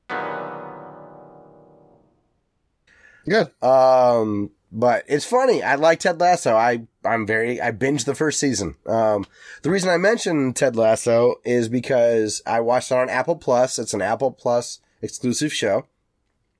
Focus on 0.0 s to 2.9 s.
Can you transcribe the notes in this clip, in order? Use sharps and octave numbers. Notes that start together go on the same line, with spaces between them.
A#2 D3 D#3 F#3 G3 B3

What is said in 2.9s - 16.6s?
Good. Um, but it's funny. I like Ted Lasso. I, I'm very, I binged the first season. Um, the reason I mentioned Ted Lasso is because I watched it on Apple Plus. It's an Apple Plus exclusive show.